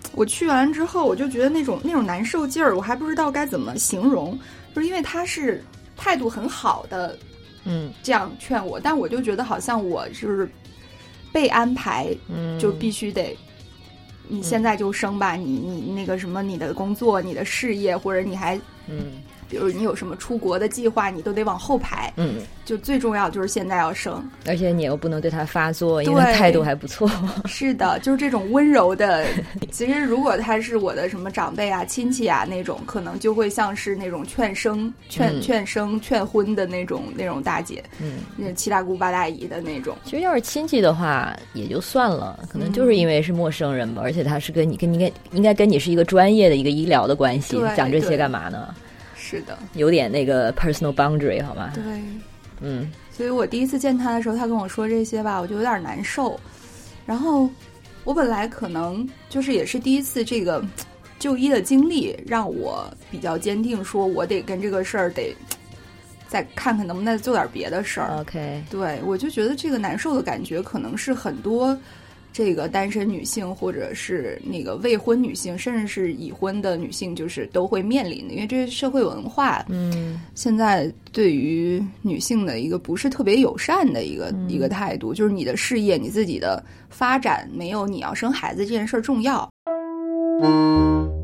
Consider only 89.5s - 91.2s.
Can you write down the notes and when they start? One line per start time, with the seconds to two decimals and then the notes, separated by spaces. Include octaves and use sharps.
89.67 E4
90.41 D#3
90.76 D#2